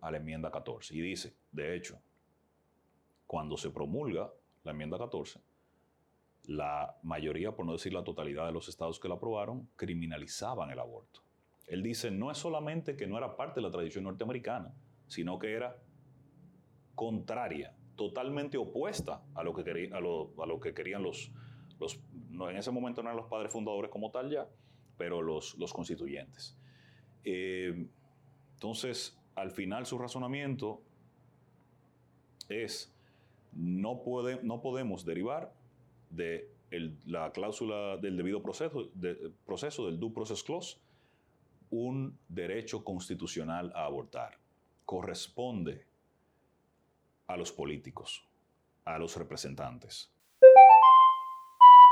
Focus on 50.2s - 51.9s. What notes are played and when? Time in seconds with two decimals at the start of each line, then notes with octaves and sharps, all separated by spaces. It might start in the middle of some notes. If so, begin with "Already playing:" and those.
50.42 C5
50.56 G5
50.69 A5
50.83 C6
51.61 B5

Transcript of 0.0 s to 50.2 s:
a la enmienda 14. Y dice, de hecho, cuando se promulga la enmienda 14, la mayoría, por no decir la totalidad de los estados que la aprobaron, criminalizaban el aborto. Él dice, no es solamente que no era parte de la tradición norteamericana, sino que era contraria, totalmente opuesta a lo que, quería, a lo, que querían los, los no, en ese momento no eran los padres fundadores como tal ya, pero los, los constituyentes. Eh, entonces, al final su razonamiento es, no, puede, no podemos derivar de la cláusula del debido proceso, proceso, del due process clause, un derecho constitucional a abortar. Corresponde a los políticos, a los representantes,